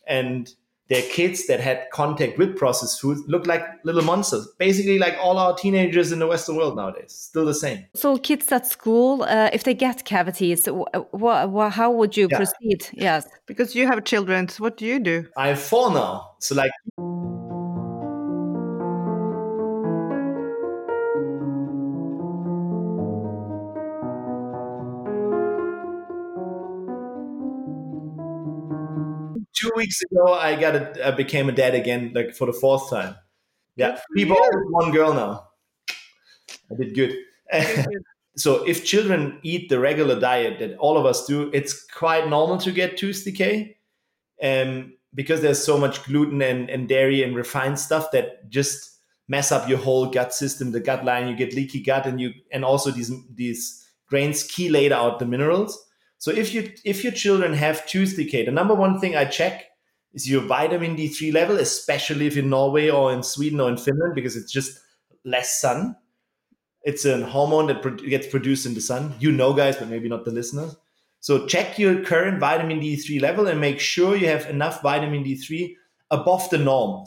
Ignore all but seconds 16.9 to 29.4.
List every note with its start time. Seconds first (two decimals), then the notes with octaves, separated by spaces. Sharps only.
16.98 F3
17.23 A#2
17.50 F3
17.76 A#2
18.01 D4
18.28 F3
18.55 A#3
18.80 F3
19.07 A3
19.32 A3
19.59 A3
19.84 E3
20.10 C#4
20.36 A#4
20.63 F4
20.88 A#4
21.15 C#3
21.41 C#3
21.67 C#3
21.93 E3
22.19 F3
22.45 F3
22.71 A3
22.98 G#2
23.24 D#4
23.49 D#4
23.75 D#4
24.02 B2
24.27 B3
24.53 B2
24.79 B2
25.06 G#3
25.32 F4
25.58 F4
25.84 F4
26.10 F4
26.36 F#3
26.63 F#4
26.88 B3
27.15 D4
27.40 C4
27.66 D#3
27.92 D#3
28.18 E4
28.45 D#3
28.70 D#3
28.96 D#3